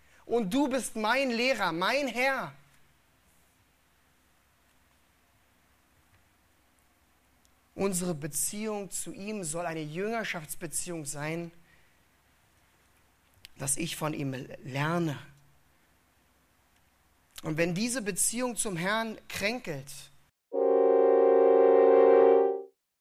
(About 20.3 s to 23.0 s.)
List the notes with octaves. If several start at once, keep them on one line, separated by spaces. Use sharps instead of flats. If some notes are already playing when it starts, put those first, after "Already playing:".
C#4 F#4 G4 A#4 C5